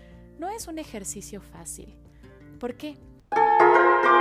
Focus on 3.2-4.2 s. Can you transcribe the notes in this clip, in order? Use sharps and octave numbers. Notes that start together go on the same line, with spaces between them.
A4 G#5
F4 G#4 A#4 E5
A#4 C5
A#4 C6 D6